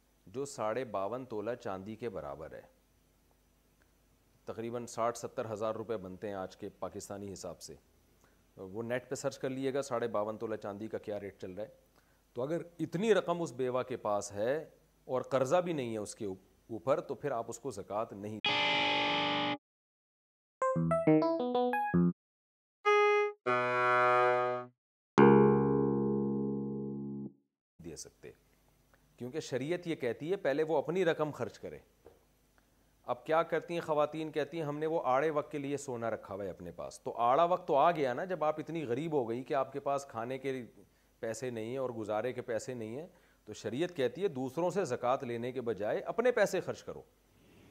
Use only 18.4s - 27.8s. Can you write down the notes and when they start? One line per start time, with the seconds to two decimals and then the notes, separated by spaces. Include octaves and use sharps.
18.46 D4 G#4
20.62 C5
20.76 E2
20.91 E5
21.07 D#3
21.22 E4
21.40 B3
21.55 B3
21.73 G#5
21.94 F2
22.85 G#4
23.47 B2
25.18 C#2 G4 G#4 A#4